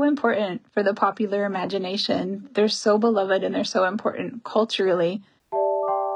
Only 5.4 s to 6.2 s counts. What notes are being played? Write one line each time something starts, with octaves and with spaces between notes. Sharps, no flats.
G4 D5 E5 A5
D6
G5 C6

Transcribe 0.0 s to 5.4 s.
important for the popular imagination. They're so beloved and they're so important culturally.